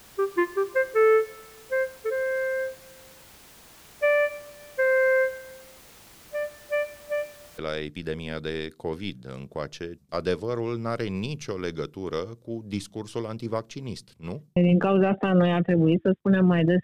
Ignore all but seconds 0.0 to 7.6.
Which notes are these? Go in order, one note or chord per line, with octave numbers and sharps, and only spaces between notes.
G4
F4
G4
C5
A4
C5
A4
C5
D5
C5
D5
D5
D5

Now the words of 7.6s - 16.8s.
la epidemia de COVID încoace, adevărul nu are nicio legătură cu discursul antivaccinist, nu? Din cauza asta noi ar trebui să spunem mai des